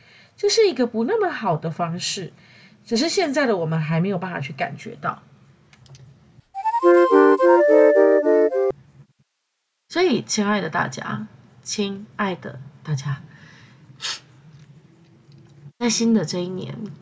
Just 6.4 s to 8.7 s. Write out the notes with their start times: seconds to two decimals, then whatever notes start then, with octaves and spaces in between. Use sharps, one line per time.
6.54 G5
6.64 A5
6.72 A#5
6.81 F4 C5 C6
6.96 C6
7.10 D4 G4 A#4
7.38 F4 C5 C6
7.47 A#5
7.57 D5
7.67 D#4 A4 C5
7.95 D#4 G4 A#4
8.22 D4 F4 A4 D#5
8.50 G4 C5 F5